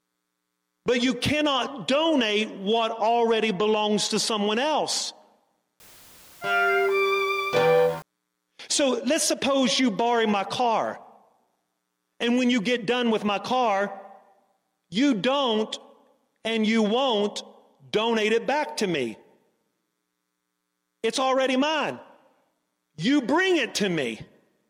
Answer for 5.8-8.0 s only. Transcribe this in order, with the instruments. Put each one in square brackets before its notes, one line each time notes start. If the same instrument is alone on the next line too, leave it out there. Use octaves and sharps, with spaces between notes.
[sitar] G3 [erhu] F5
[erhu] D6
[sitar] D#2 [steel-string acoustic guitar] B4 D5 G5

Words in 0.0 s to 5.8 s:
But you cannot donate what already belongs to someone else.